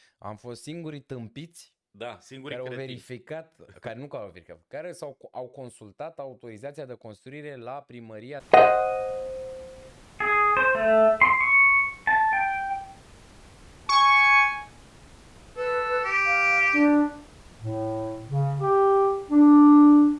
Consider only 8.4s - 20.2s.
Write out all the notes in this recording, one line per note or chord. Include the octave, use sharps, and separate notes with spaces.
C5 D#5 F#5
G#4
C5
A3
C6
C#6
A5
G5
G#5 C#6
A4 B4
G4
F5
D4
A2
C#3
G4
D4